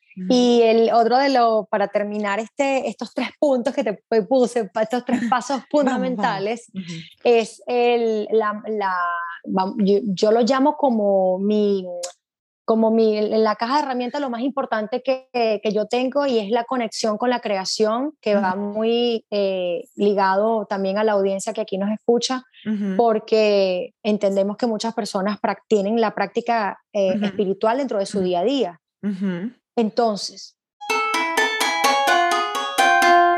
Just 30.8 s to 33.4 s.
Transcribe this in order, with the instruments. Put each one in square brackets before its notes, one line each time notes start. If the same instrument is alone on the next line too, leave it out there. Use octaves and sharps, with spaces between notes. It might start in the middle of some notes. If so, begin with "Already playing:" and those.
Already playing: [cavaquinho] G#5
A4
E4
A4 A5
E4 G#5
C#5 G#5
F4 F#5
G#4
C#5
F4 G5
F4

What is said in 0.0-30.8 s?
Y el otro de lo, para terminar este, estos tres puntos que te puse, estos tres pasos fundamentales, es el, la, la yo, yo, lo llamo como mi, como mi, la caja de herramientas lo más importante que, que, yo tengo y es la conexión con la creación, que va muy eh, ligado también a la audiencia que aquí nos escucha, porque entendemos que muchas personas tienen la práctica eh, espiritual dentro de su día a día. Entonces,